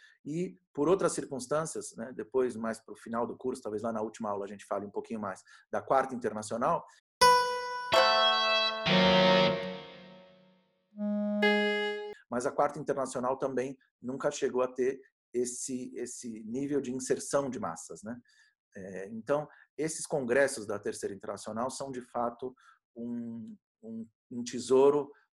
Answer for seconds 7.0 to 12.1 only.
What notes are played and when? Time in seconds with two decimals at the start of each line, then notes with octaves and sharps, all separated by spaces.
7.22 B4
7.94 A3 C5 E5 F#5
8.87 F#2 D#3 F3 F#3 A#3
10.94 G#3
11.43 G#4